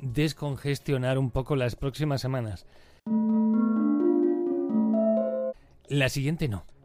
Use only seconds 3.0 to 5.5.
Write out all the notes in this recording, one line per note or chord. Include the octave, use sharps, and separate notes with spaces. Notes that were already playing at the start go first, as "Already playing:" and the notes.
A3
A3
B3
D4
F4
F4
C#4
A3
E5
C5